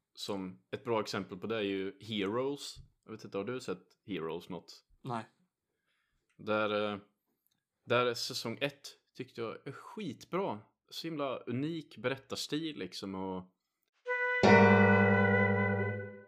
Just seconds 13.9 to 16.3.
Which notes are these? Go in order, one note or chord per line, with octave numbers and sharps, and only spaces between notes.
B4
G#2 G3 F#4 A#4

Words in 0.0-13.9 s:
som ett bra exempel på det är ju Heroes. Jag vet inte, har du sett Heroes något? Nej. Där, eh, där säsong 1 tyckte jag är skitbra. Så himla unik berättarstil liksom och